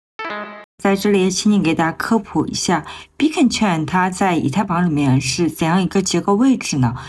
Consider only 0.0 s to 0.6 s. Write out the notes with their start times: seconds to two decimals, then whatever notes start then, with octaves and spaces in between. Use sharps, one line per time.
0.19 A4
0.25 E4
0.30 G#3